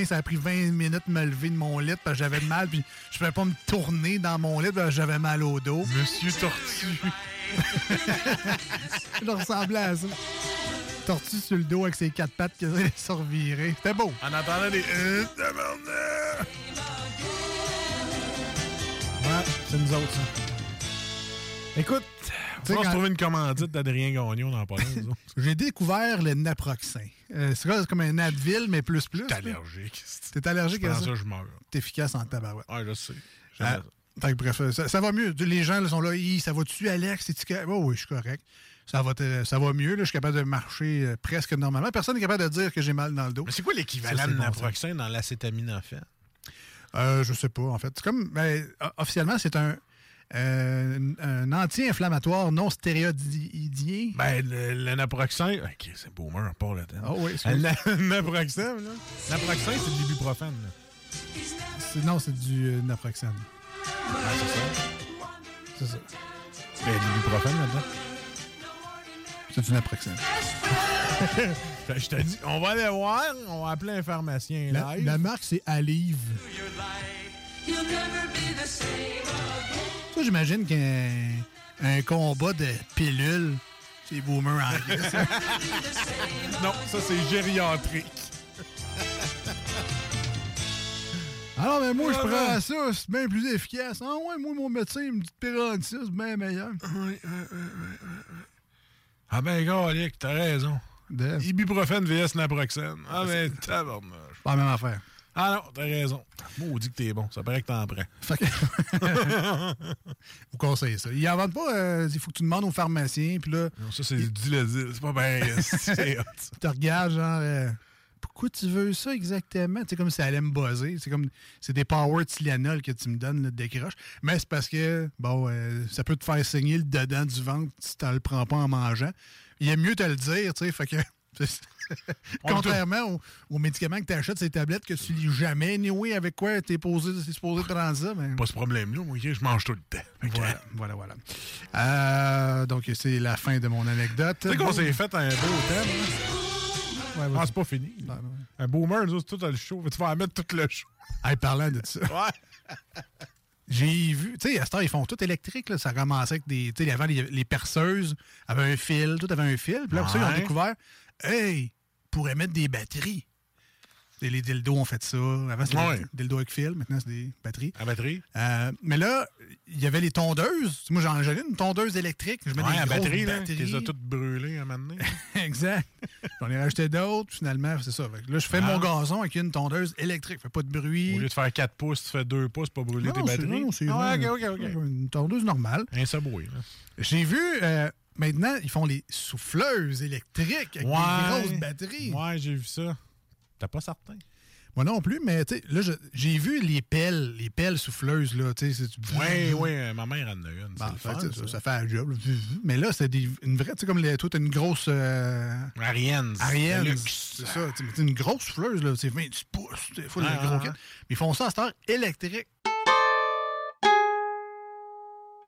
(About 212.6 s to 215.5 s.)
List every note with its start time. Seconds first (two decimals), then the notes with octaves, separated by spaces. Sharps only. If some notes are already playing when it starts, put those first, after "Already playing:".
212.65 A4
212.86 A4 C5 D5 D#5
213.83 G#4 G#5